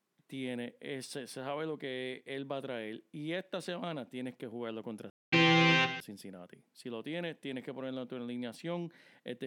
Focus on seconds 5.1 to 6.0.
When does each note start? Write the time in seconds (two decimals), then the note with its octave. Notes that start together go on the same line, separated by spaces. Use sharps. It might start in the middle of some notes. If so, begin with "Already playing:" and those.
5.33 E3 C4 G4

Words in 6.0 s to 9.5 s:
Cincinnati. Si lo tienes, tienes que ponerlo en tu alineación. Este